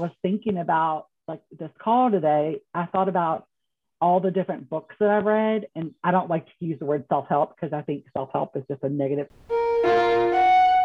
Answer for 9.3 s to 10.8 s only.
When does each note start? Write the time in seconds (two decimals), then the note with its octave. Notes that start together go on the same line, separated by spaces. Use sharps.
9.50 A#4
9.84 F4 A#4
10.32 F#5